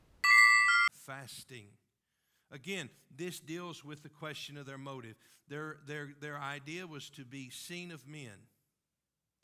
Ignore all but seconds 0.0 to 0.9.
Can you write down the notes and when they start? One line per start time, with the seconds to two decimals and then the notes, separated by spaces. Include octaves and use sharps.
0.24 D6 B6
0.31 C7
0.38 B6
0.68 F6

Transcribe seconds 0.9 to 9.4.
fasting. Again, this deals with the question of their motive. Their, their, their idea was to be seen of men.